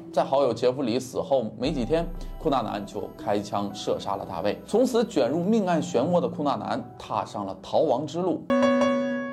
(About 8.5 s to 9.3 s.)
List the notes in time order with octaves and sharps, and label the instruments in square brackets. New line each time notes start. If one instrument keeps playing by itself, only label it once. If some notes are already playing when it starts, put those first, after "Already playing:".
Already playing: [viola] B3 [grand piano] C#5
[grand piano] C#5
C#5